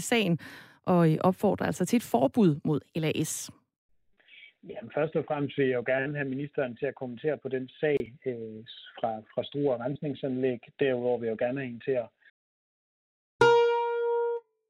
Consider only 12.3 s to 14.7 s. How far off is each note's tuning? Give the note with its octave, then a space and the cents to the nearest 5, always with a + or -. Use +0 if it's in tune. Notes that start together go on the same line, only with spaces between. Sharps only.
A#4 +20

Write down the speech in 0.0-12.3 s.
sagen og øh, opfordrer altså til et forbud mod LAS. Jamen, først og fremmest vil jeg jo gerne have ministeren til at kommentere på den sag øh, fra, fra Struer Rensningsanlæg. Derudover vil jeg jo gerne have hende til at,